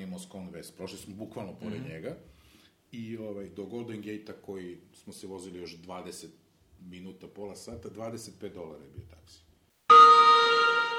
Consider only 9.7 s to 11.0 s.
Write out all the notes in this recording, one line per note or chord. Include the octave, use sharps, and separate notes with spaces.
A#4 D#6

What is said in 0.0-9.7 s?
je Moscone West. Prošli smo bukvalno pored mm -hmm. njega. I ovaj, do Golden Gate-a koji smo se vozili još 20 minuta, pola sata, 25 dolara je bio taksi.